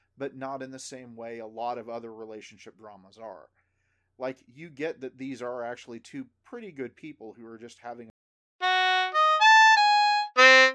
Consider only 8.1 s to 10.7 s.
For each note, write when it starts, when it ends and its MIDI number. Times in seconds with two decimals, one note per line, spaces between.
8.62 9.06 66
9.15 9.36 75
9.41 9.76 81
9.77 10.22 80
10.38 10.66 60